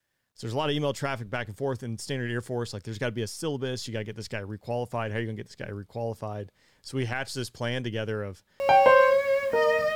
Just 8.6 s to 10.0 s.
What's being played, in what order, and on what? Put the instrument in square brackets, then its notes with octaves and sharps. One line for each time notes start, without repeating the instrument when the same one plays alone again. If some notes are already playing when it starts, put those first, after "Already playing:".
Already playing: [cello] C#5
[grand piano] G5
C5
[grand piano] A#4 [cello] D#5